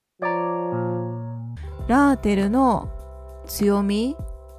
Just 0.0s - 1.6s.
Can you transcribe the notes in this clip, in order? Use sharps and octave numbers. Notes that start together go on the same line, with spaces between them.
F3 C#5 D5 A#5
A#2